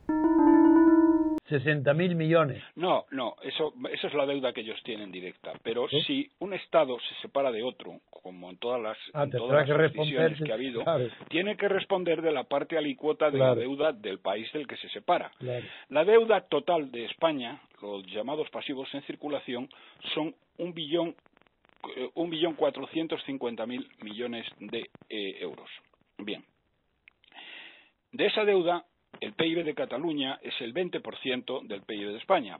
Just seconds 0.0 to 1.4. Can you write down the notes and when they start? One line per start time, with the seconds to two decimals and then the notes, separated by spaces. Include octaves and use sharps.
0.09 D#4
0.24 E4
0.38 D4
0.47 E4
0.54 D#4
0.65 E4
0.76 E4
0.88 D#4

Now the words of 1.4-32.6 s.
60 mil millones. No, no, eso, eso es la deuda que ellos tienen directa. Pero si un Estado se separa de otro, como en todas las, ah, todas que, que ha habido, tiene que responder de la parte alicuota de la deuda del país del que se separa. La deuda total de España, los llamados pasivos en circulación, son un billón eh, un billón cuatrocientos cincuenta mil millones de eh, euros. Bien. De esa deuda, el PIB de Cataluña es el 20% del PIB de España.